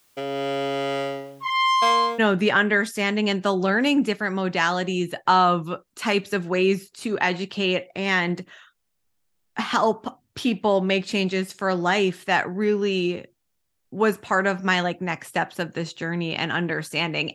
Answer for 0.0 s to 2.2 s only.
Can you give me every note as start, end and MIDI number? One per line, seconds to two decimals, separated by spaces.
0.17 1.46 49
1.43 2.09 84
1.82 2.16 58